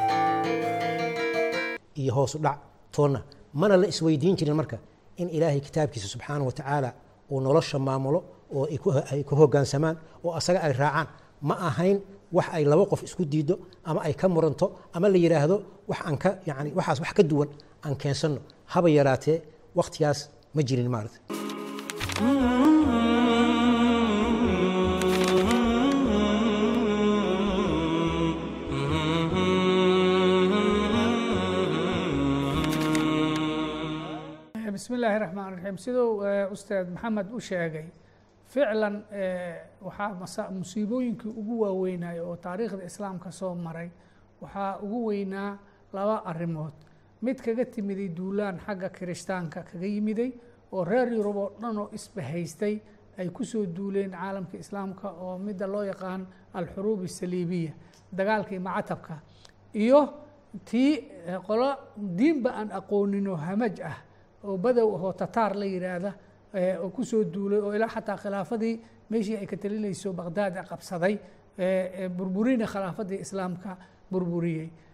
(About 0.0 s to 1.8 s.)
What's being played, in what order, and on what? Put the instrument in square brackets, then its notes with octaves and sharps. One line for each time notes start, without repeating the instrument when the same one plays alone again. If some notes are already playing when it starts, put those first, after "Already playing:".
Already playing: [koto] A2 [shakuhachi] G5
[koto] E3 A3 D4 A4
A2
E3 A#3
[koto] A2 [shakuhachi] F5
[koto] E3 A#3
A#3
E4 A#4
[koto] A#3 [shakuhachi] E5
[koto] E4 A#4 [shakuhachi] C5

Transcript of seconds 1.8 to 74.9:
iyo hoosu dhac toonna mana la isweydiin jirin marka in ilaahay kitaabkiisa subxaana wa tacaala uu nolosha maamulo oo ay ku hogaansamaan oo asaga ay raacaan. Ma ahayn wax ay laba qof isku diido ama ay ka muranto ama la yidhaahdo wax aan ka yani waxaas wax ka duwan aan keensanno. Haba yaraatee wakhtigaas ma jirin maarata bismi illaahi raxmaan raxiim siduu ustaad maxamed u sheegay ficlan waxaa musiibooyinkii ugu waaweynaayo oo taariikhda islaamka soo maray waxaa ugu weynaa laba arrimood. Mid kaga timiday duulaan xagga kirishtaanka kaga yimiday oo reer yurub oo dhan oo isbahaystay ay ku soo duuleen caalamka islaamka oo midda loo yaqaan alxuruub asaliibiya dagaalkii macatabka. Iyo tii qolo diinba aan aqooninoo hamaj ah oo badow ahoo tataar la yidhaahda oo ku soo duulay oo ilaa xataa khilaafadii meeshii ay ka talinayso baqdaad qabsaday burburina khilaafadii islaamka burburiyey.